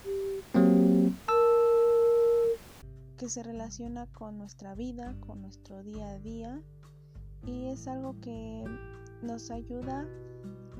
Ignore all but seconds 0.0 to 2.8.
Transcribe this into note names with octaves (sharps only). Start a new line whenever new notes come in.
G4
F#3 A#3 C4 G4
A#4 A5 E6